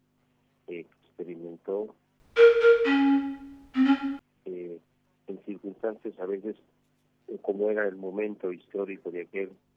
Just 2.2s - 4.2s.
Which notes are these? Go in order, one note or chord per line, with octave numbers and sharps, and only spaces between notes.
A#4
A#4
C#4
C4
C#4